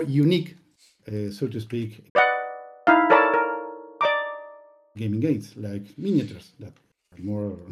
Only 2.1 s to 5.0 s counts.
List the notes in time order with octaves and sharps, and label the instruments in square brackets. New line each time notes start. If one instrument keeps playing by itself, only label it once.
[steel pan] B4 D5 D#5 F#5
D#4 E4 F5
A4 A#4 C#5 D5 A5 B5
A#4
D5 D#5 A#5 D6